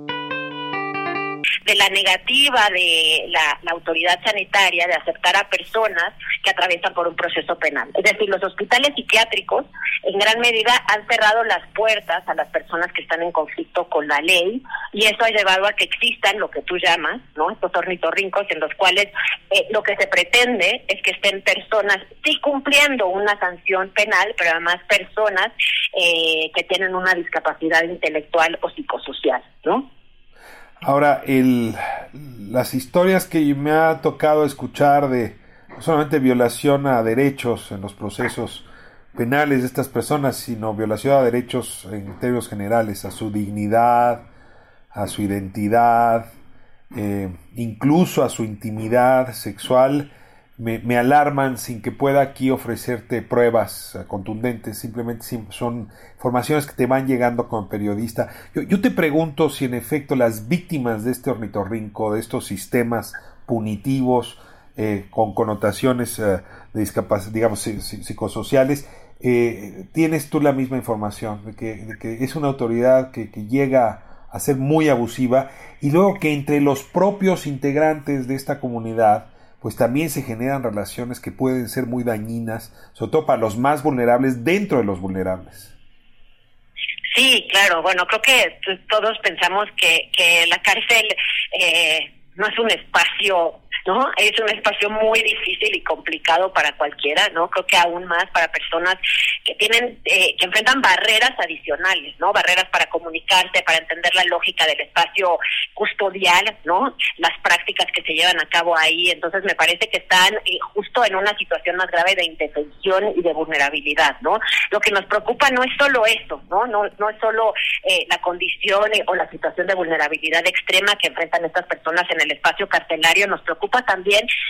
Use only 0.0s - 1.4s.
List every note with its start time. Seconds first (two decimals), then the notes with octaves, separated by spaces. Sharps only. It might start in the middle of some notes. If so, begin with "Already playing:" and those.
Already playing: D3
0.09 B4
0.31 C5
0.51 B4
0.73 G4
0.94 G4
1.06 F4
1.15 G4